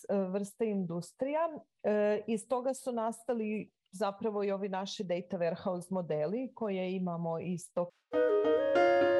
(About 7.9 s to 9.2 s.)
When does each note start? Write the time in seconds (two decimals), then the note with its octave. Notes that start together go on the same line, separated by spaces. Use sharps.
8.13 D#4 B4
8.29 G#4
8.44 D#4 A#4
8.59 C#5
8.75 F4
9.01 F4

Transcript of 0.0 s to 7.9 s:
vrste industrija. E, iz toga su nastali zapravo i ovi naši data warehouse modeli koje imamo isto